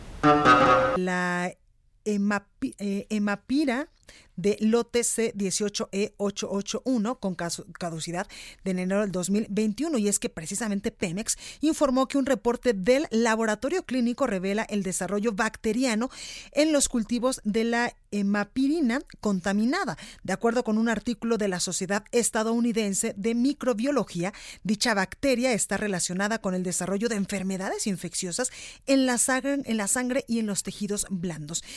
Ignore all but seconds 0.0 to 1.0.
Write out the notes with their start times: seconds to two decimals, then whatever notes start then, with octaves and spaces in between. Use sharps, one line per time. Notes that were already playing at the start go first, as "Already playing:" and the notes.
0.23 D3
0.45 B2
0.60 C3
0.66 B2